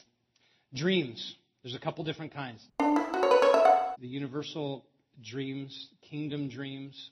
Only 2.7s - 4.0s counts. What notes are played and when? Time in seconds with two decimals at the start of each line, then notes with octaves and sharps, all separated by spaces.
2.80 D4
2.96 E4
3.14 F#4
3.23 C#5
3.31 B4
3.42 C#5
3.54 E5
3.65 F#5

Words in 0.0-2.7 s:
Dreams. There's a couple different kinds.